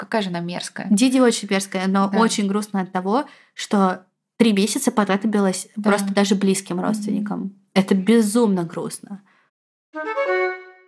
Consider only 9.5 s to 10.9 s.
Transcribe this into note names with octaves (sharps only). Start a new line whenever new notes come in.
D#4
A4
C#5
F#4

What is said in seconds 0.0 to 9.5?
Какая же она мерзкая. Диди очень мерзкая, но Да. очень грустно от того, что три месяца понадобилось Да. просто даже близким родственникам. Это безумно грустно.